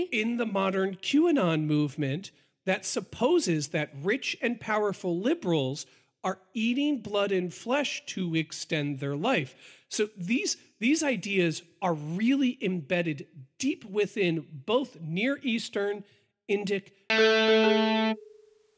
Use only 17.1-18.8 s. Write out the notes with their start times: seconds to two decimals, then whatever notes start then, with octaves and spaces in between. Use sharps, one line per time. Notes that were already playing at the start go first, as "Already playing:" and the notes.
Already playing: A3
17.18 A4
17.48 A4
17.64 G#4